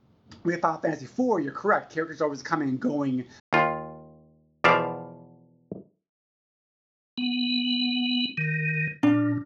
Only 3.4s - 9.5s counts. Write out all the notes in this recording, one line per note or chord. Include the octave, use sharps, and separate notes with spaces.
D#2 F4
E2 B2 F3 D5 E5 F5
B3
D#3
A#2 D4